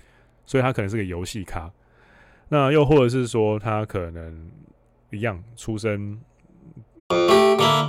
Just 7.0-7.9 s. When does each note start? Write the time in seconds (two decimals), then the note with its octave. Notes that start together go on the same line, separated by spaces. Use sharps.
7.11 F2
7.28 A3 G4
7.59 D3 A#3 E4